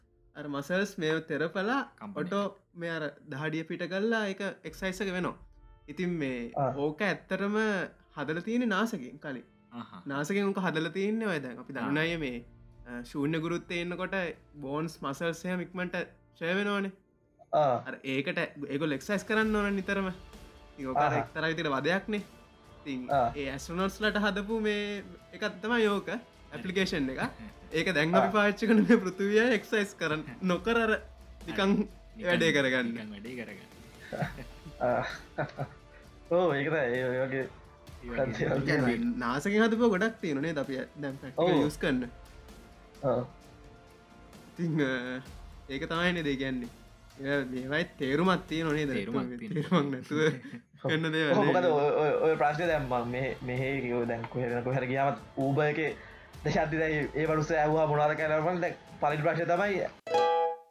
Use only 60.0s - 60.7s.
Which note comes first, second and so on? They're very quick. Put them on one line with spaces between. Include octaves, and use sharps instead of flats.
E5 B4 G#5 G4